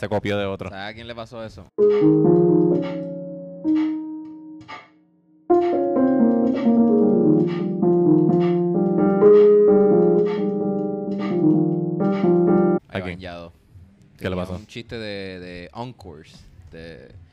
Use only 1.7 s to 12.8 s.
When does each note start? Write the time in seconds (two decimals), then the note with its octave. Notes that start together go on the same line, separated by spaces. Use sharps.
1.78 G#3
2.01 D#3
2.24 F3
2.48 D#4
2.71 C#4
3.64 D#4
5.50 F4
5.73 C#4
5.96 C4
6.20 A#3
6.43 C4
6.54 C#4
6.65 A#3
6.77 A#3
6.89 G#3
7.01 G3
7.12 F3
7.24 D#3
7.36 F3
7.59 G3
7.82 F3
8.05 D#3
8.29 F3
8.74 G3
8.98 G3
9.21 G#3
9.68 G3
9.91 F3
10.15 G#3
10.37 G3
10.60 G3
11.07 G3
11.19 G3
11.30 F3
11.42 D#3
11.53 F3
12.00 G3
12.23 F3
12.47 G3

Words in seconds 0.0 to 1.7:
se copió de otro. ¿Sabes a quién le pasó eso?